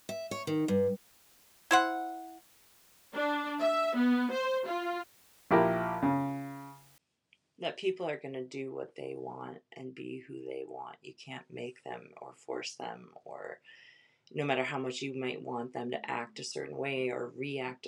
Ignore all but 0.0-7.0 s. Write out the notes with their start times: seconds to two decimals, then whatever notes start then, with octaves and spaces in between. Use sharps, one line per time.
0.09 E5
0.31 C#5
0.47 D#3
0.68 G2
1.71 E4 C5 F#5
3.15 D4
3.60 E5
3.96 B3
4.32 C5
4.67 F4
5.51 A#1 E4 G4 A#4
6.03 C#3